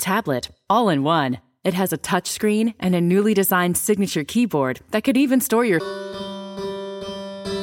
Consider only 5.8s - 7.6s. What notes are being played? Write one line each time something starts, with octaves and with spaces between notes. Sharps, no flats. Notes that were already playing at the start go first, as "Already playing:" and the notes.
Already playing: G3 F#4
G3
G3
G3
G3 E4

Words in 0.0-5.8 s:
tablet, all in one. It has a touchscreen and a newly designed signature keyboard that could even store your